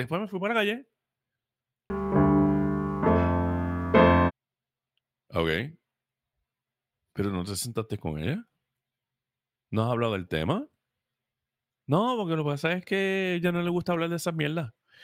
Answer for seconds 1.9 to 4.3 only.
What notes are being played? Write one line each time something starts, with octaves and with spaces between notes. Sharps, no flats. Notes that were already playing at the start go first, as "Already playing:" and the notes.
Already playing: D2 G3
D2 D3 G3
F2 F3 A3
F2 F3 A3 C5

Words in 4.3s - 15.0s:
Ok. Pero no te sentaste con ella. ¿No has hablado del tema? No, porque lo que pasa es que ella no le gusta hablar de esa mierda.